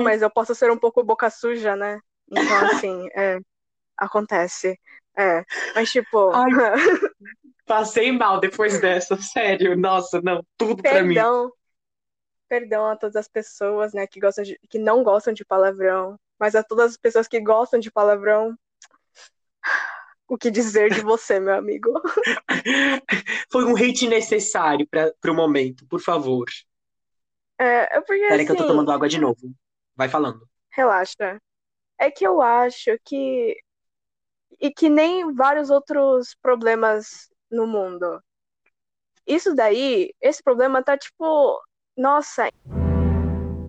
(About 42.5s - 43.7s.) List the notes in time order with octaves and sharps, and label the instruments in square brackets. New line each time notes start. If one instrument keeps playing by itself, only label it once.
[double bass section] F#1 E2 C3 E3 G3